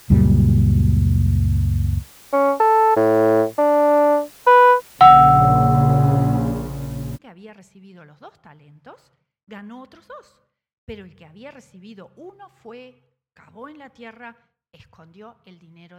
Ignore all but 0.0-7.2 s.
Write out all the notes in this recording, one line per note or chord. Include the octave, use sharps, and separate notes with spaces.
C#2 F#2 A#2 G3
C#4
A4
A2
D4
B4
A#1 C#3 F#5 E6